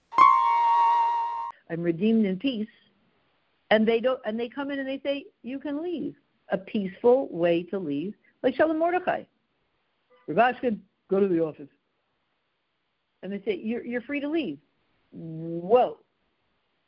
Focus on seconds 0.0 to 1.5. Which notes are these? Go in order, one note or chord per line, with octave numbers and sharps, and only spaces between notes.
A#5 C6 C#6